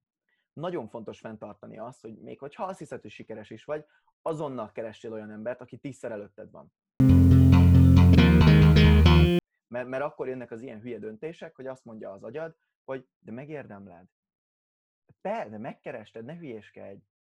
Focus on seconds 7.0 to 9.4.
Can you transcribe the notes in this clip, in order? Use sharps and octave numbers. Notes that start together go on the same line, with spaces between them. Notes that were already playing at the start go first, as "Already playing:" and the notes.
Already playing: C3 G#3 C4
F2
C3
F2
C3
F2
G#3
D#2 F3 A#3
D#2
D#3 G#3
D#2
D#3 G#3
D#2
D#2 F3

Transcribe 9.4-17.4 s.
Mert, mert akkor jönnek az ilyen hülye döntések, hogy azt mondja az agyad, hogy de megérdemled. Be, de megkerested, ne hülyéskedj.